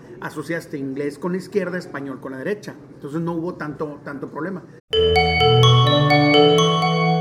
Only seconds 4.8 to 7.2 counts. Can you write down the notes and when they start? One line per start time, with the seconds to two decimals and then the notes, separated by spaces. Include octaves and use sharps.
4.93 E2 A4
5.16 F#5
5.40 B2 A4
5.63 C#6
5.87 D3 D5
6.10 F#5
6.34 E3 A4
6.58 C#6
6.82 E3 F#5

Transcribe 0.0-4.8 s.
asociaste inglés con la izquierda, español con la derecha. Entonces no hubo tanto, tanto problema.